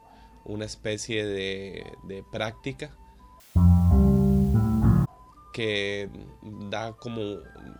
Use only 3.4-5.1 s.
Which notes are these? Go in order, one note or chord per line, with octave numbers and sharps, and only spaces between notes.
F2
C#2 G3
A2
A#1 G#2 C#3 F3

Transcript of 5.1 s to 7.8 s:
que da como